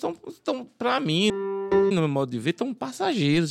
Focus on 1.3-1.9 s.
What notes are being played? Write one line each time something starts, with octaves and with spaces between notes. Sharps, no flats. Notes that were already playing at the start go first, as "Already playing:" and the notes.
Already playing: G3
G3